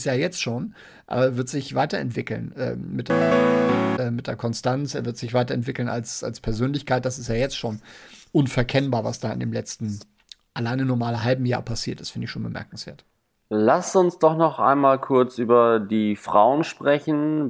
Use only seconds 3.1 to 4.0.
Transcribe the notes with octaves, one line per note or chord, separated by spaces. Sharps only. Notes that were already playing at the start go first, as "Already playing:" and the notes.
Already playing: A2 E3 B3 C#5
E5
A2 E3 B3 C#5
A2 F#3 C#4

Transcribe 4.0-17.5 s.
der, mit der Konstanz. Er wird sich weiterentwickeln als, als Persönlichkeit. Das ist ja jetzt schon unverkennbar, was da in dem letzten alleine normal halben Jahr passiert ist, finde ich schon bemerkenswert. Lass uns doch noch einmal kurz über die Frauen sprechen,